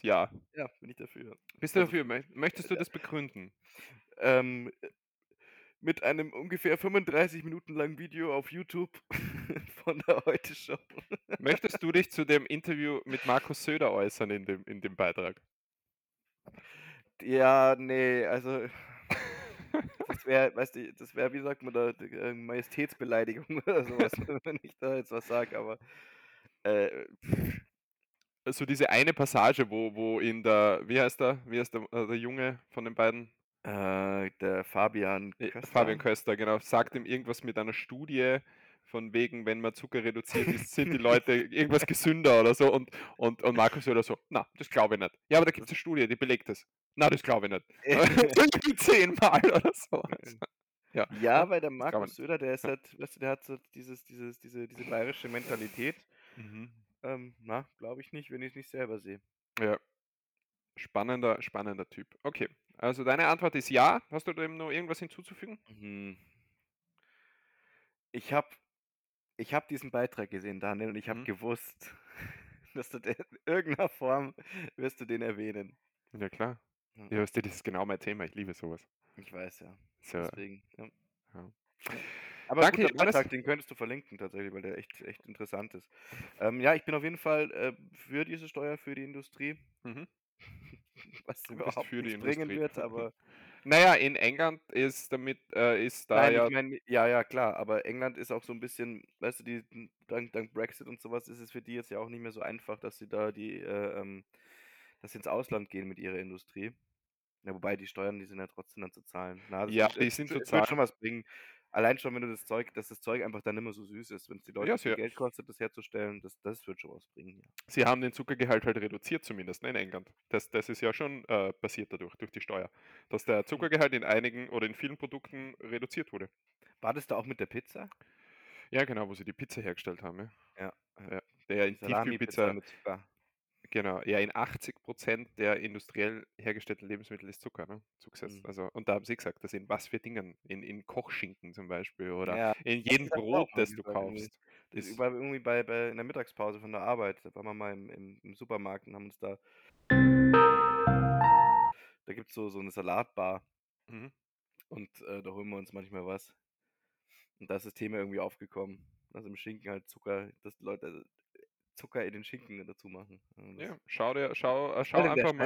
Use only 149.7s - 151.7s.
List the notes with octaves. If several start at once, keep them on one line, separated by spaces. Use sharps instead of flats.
C2 C4 A6
A#4 D#6 E6 G6
C2 F5
A5 A#5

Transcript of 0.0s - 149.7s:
Ja. ja, bin ich dafür. Bist du Also- dafür? Mö- Möchtest du das begründen? Ähm, mit einem ungefähr 35 Minuten langen Video auf YouTube von der Heute Show. Möchtest du dich zu dem Interview mit Markus Söder äußern in dem, in dem Beitrag? Ja, nee, also das wäre, weißt du, das wäre, wie sagt man da, äh, Majestätsbeleidigung oder sowas, wenn ich da jetzt was sage, aber äh, Also diese eine Passage, wo, wo in der, wie heißt der, wie heißt der, der Junge von den beiden? äh, der Fabian Äh, Köster, Fabian Köster, genau, sagt ihm irgendwas mit einer Studie von wegen, wenn man Zucker reduziert ist, sind die Leute irgendwas gesünder oder so und, und, und Markus Söder so, na, das glaube ich nicht. Ja, aber da gibt es eine Studie, die belegt das. Na, das glaube ich nicht. Zehnmal oder so. ja, weil der Markus Söder, der ist halt, weißt du, der hat so dieses, dieses, diese, diese bayerische Mentalität. Mhm. Ähm, na, glaube ich nicht, wenn ich es nicht selber sehe. Ja. Spannender, spannender Typ. Okay, also deine Antwort ist ja. Hast du dem noch irgendwas hinzuzufügen? Mhm. Ich habe ich hab diesen Beitrag gesehen, Daniel, und ich habe Mhm. gewusst, dass du in irgendeiner Form wirst du den erwähnen. Ja, klar. Ja. Ja, weißt du, das ist genau mein Thema. Ich liebe sowas. Ich weiß ja. So, Deswegen. Ja. ja. Aber Danke, guter. Beitrag, den könntest du verlinken tatsächlich, weil der echt, echt interessant ist. Ähm, ja, ich bin auf jeden Fall äh, für diese Steuer für die Industrie, Mhm. Was überhaupt für nichts bringen wird, aber Naja, in England ist damit, äh, ist da Nein, ja. ich meine, ja, ja, klar, aber England ist auch so ein bisschen, weißt du, die, dank, dank Brexit und sowas ist es für die jetzt ja auch nicht mehr so einfach, dass sie da die, äh, ähm, dass sie ins Ausland gehen mit ihrer Industrie. Ja, wobei die Steuern, die sind ja trotzdem dann zu zahlen. Na, Ja, ist- die sind zu zahlen. wird schon was bringen. Allein schon, wenn du das Zeug, dass das Zeug einfach dann nicht mehr so süß ist, wenn es die Leute Ja, viel. Geld kostet, das herzustellen, das, das wird schon was bringen. Ja. Sie haben den Zuckergehalt halt reduziert, zumindest ne, in England. Das, das ist ja schon äh, passiert dadurch, durch die Steuer. Dass der Zuckergehalt in einigen oder in vielen Produkten reduziert wurde. War das da auch mit der Pizza? Ja, genau, wo sie die Pizza hergestellt haben. Ja. Ja. Ja, Der in Salami-Pizza Tiefkühlpizza, mit Zucker. Genau, ja, in 80% der industriell hergestellten Lebensmittel ist Zucker, ne? Zugesetzt. Mhm. Also, und da haben sie gesagt, dass in was für Dingen, in, in Kochschinken zum Beispiel oder Ja, in jedem auch Brot, das du kaufst. Das ist- irgendwie bei, bei in der Mittagspause von der Arbeit. Da waren wir mal im, im, im Supermarkt und haben uns da,